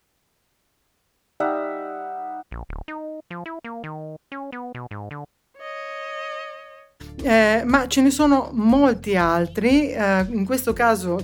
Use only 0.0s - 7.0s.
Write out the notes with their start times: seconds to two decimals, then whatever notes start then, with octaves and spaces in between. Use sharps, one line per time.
1.40 G3 D#4 E5 F#5
2.51 A#1
2.69 D1
2.88 D#4
3.31 F3
3.46 E4
3.64 A#3
3.84 D#3
4.32 C#4
4.52 B3
4.75 B2
4.91 G#2
5.11 D3
5.58 C#5 D#5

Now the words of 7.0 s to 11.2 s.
eh, ma ce ne sono molti altri. Eh, in questo caso